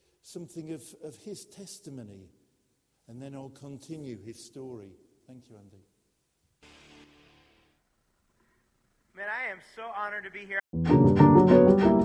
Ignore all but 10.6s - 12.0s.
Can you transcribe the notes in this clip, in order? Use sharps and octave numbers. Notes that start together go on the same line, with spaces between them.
E2
C#3 F#3 A#3 D4
G2
D3 A#3 D4
F#3
B3 F#4 C#5
G3
A#3 E4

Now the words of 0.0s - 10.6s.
something of, of his testimony. And then I'll continue his story. Thank you, Andy. Man, I am so honored to be here.